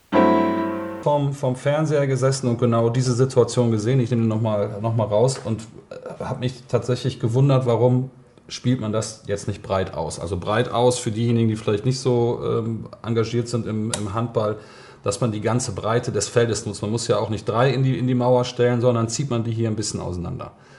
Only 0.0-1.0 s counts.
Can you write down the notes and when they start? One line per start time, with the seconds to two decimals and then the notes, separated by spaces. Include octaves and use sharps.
0.12 G2 F#3 A3 C4 E4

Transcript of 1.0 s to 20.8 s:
vorm, vorm Fernseher gesessen und genau diese Situation gesehen. Ich nehme den nochmal noch mal raus und äh, habe mich tatsächlich gewundert, warum spielt man das jetzt nicht breit aus. Also breit aus für diejenigen, die vielleicht nicht so ähm, engagiert sind im, im Handball, dass man die ganze Breite des Feldes nutzt. Man muss ja auch nicht drei in die, in die Mauer stellen, sondern zieht man die hier ein bisschen auseinander.